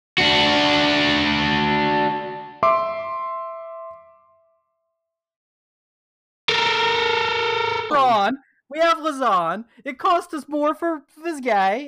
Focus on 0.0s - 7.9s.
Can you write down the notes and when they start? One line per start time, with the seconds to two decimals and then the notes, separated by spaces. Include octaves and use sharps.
0.18 D4 F#4
2.63 E5 C6 D6
6.49 A4 A#4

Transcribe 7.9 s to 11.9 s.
Braun. We have Lazan. It cost us more for this guy.